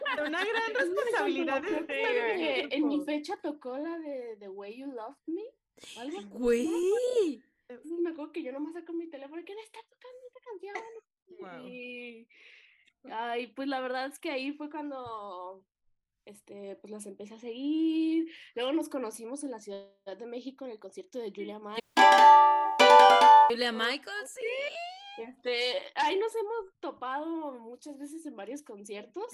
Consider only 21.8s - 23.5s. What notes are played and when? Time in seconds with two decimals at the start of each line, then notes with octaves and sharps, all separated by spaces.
21.97 E4 G4 D5 A5
22.12 G5
22.18 A5
22.79 G4 B4 D5 B5
22.90 A5
22.99 G5
23.10 F5
23.21 A5